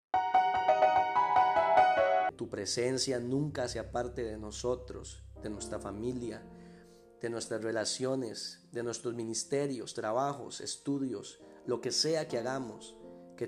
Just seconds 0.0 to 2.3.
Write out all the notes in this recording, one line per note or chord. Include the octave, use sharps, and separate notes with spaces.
F#5 A#5
F#5 A#5
F#5 A#5
D#5 F#5
D#5 F#5
F#5 A#5
G#5 B5
F#5 A#5
E5 G#5
D#5 F#5
C#5 E5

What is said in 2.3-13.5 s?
tu presencia nunca sea parte de nosotros, de nuestra familia, de nuestras relaciones, de nuestros ministerios, trabajos, estudios, lo que sea que hagamos, que